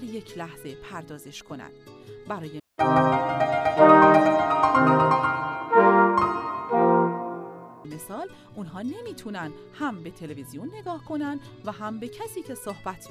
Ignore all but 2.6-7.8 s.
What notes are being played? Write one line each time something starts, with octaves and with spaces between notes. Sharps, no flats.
C3 D#3 C4 D#4 G4 D#5 G5
D#5 G5
F5 A#5
F5
D#5 G5
F5
D#5 G5
D#3 G3 D#4 F5 A#5
A#5 D#6
G5 C6
D#5 G5
D#5 G5
F5
A#5 D#6
G5 C6
C3 D#3 C4 C6 F6
A#5 D#6
A#5 D#6
G5 C6
C6 F6
G3 A#3 F4 A#4
C6
A#5 D#6
F3 A#3 G4 A#4